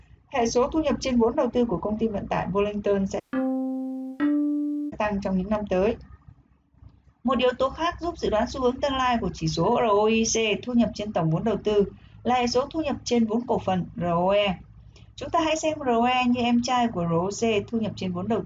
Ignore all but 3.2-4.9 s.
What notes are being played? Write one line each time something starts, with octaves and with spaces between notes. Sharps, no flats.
C4
D4